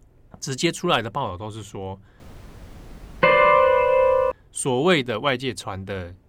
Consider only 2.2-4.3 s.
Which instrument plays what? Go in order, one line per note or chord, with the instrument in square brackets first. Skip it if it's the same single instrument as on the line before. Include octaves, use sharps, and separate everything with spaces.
[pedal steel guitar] B4 C5 D5